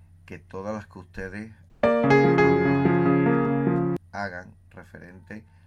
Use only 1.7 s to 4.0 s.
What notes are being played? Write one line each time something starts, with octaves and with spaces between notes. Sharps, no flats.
A#3 D5
C#3
G#4
F3
G#4
F#2
C#3
F3
C#3
A#3
C#3
F3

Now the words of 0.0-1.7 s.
que todas las que ustedes